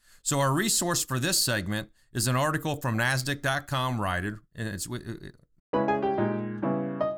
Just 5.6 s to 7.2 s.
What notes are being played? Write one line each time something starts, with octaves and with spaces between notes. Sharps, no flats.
C#3 G#3 C#4 E4 B4 B5
G#4 G#5
G4 G5
A#2 G#3 D#4
C#3 G3 B3 E4
D#5